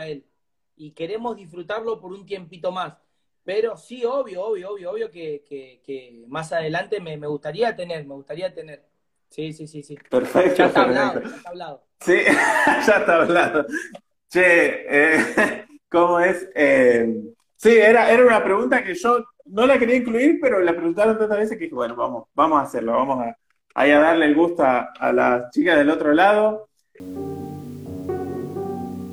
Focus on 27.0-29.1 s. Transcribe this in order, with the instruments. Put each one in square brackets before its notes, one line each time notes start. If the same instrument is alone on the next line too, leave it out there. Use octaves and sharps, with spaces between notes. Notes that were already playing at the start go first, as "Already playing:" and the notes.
Already playing: [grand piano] F#2
D3 G4
G1
G1
F#2
C#3 F#4
G1
F#3 G4
F#2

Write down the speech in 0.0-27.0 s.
a él y queremos disfrutarlo por un tiempito más. Pero sí, obvio, obvio, obvio, obvio que, más adelante me, gustaría tener, me gustaría tener. Sí, sí, sí, sí. Perfecto. Ya está hablado, ya está hablado. Sí, ya está hablado. Che, eh, ¿cómo es? sí, era, era una pregunta que yo no la quería incluir, pero la preguntaron tantas veces que dije, bueno, vamos, vamos a hacerlo, vamos a, a darle el gusto a, las chicas del otro lado.